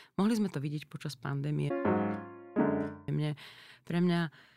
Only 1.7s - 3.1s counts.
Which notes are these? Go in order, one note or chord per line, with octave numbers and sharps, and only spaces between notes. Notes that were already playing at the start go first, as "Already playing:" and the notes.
Already playing: C#4 F4
G#2 F#3
F#2 D3 G#3